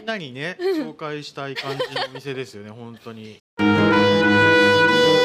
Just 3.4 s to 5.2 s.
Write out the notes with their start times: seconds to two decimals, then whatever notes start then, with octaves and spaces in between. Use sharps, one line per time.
3.59 G#2 A#4
3.75 E3 G#3
3.91 G#2 B4
4.07 E3 G#3
4.23 G#2 B4
4.39 E3 G#3
4.55 G#2
4.71 E3 G#3
4.88 D#2 B4
5.03 D#3 G3